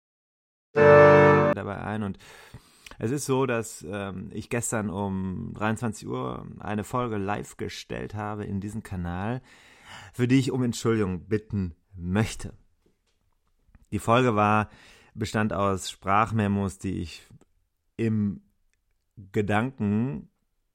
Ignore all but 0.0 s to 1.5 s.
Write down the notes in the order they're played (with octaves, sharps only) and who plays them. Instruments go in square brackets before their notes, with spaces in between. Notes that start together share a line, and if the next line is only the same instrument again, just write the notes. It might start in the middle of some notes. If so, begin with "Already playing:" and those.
[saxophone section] G2 A#2 D3 [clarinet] A4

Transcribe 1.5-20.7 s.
dabei ein. Und es ist so, dass ähm, ich gestern um 23 Uhr eine Folge live gestellt habe in diesem Kanal, für die ich um Entschuldigung bitten möchte. Die Folge war, bestand aus Sprachmemos, die ich im Gedanken